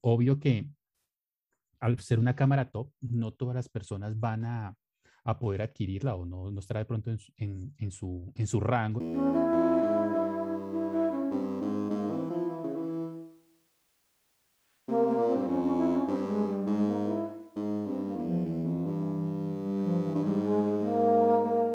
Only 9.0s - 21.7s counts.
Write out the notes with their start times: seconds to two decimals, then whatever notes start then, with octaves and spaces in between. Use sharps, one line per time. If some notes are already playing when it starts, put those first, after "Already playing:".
Already playing: E2
9.13 C#4
9.33 E4
9.52 F2
9.82 G#2
10.11 G2
10.72 E4
10.91 E4
11.11 C#4
11.31 G2 C4
11.61 G#2
11.90 G#2 A#3
12.10 E3 C4
12.30 F3 E4
12.49 E3
12.63 C#3
12.76 E3
14.88 C3 A#3
15.08 A#3
15.18 A#2
15.28 C4
15.35 G2
15.47 F2 C#4
15.63 C#4
15.77 E4
15.92 C#4
16.07 G2 C4
16.27 G#3
16.47 G3
16.66 G#2 G#3
16.86 A#3
17.07 E4
17.56 G#2
17.86 G2 C4
18.06 A#3
18.16 E2
18.25 F3
18.45 E2 E3
18.65 F2
18.86 G2
19.64 G3
19.84 F3
20.04 E3
20.15 G2
20.24 G#2 G3
20.44 G#3
20.64 G#3
20.79 G#3
20.84 A#3
21.43 A#3